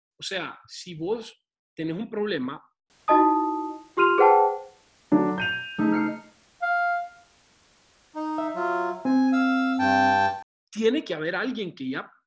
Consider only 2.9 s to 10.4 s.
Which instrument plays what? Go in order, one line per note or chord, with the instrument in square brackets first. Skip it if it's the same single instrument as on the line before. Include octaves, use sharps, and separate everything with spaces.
[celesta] D#4 E4 F#4 D#5 A5 D#6
F4 G4 C6 F6 D#7 F7
G#4 B4 C5 F#5 G5 A5
[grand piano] D3 F#3 D4
G6 D#7 F7
[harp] A3 D#4
F6 C7 C#7
[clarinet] F5
[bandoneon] D#4
[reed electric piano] E5
[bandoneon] F#3 F4
[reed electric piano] C4 [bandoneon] G#5
[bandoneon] F5 E6
G2 G5 A5